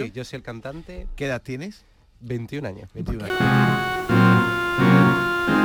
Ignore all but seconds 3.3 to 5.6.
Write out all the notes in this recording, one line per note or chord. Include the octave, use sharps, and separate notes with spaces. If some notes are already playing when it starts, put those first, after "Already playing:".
Already playing: F#4
C3 F3 G#3
A#2 F#3 C4 F4
C3 F#3 A#3 C#4
D#3 G#3 C4